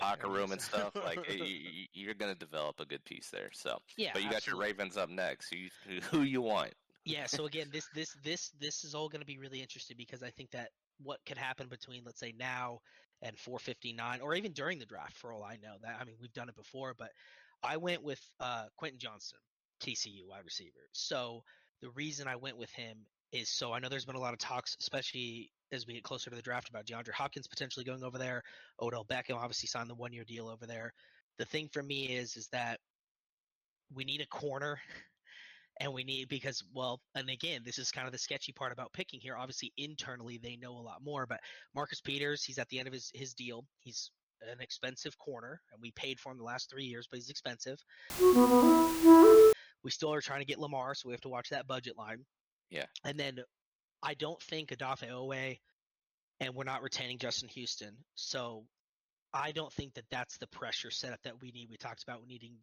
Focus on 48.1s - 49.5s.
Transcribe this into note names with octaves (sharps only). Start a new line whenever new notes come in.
F#4
B3
B3
E4
E4
A4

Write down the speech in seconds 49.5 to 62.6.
we still are trying to get lamar so we have to watch that budget line Yeah. and then i don't think Odafe Oweh and we're not retaining justin houston so i don't think that that's the pressure setup that we need we talked about needing